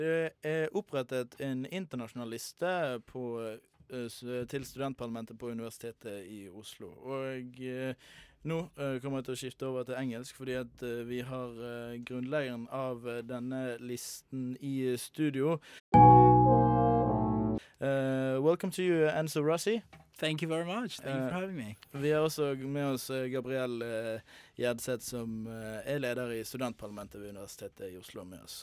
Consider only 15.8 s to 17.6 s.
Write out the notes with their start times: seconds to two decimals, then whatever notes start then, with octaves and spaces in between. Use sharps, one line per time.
15.94 B1 F#4 B4 G#5
16.46 A#3 C5
17.04 A2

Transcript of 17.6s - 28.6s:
Uh, welcome to you, Enzo Rossi. Thank you very much. Thank you for having me. Vi har også med oss Gabriel uh, Gjedseth, som uh, er leder i studentparlamentet ved Universitetet i Oslo. med oss.